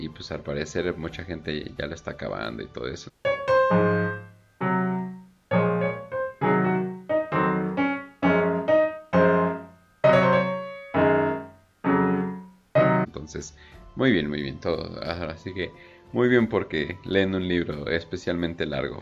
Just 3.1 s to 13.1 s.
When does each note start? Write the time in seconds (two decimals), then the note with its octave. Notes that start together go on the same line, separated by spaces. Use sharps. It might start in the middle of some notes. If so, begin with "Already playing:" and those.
3.25 C#5
3.48 C5
3.70 G#2 F3 G#3
4.60 C3 F#3
5.51 A#2 F3 G#3 C#5
5.81 C#5
6.12 C5
6.41 C3 D#3 F#3 G#4
6.64 F#4
7.09 D#4
7.32 F2 D#3 F#3 C4
7.77 C#4
8.22 F#2 F3 G#3 C#4
8.68 D#4
9.13 F#2 F3 G#3 C5
10.04 C3 F#3 D#5
10.13 C#5
10.23 C5
10.33 C#5
10.94 F#2 D#3 G#3
11.84 F2 C#3 F#3
12.75 C3 D#3 F#3 D#5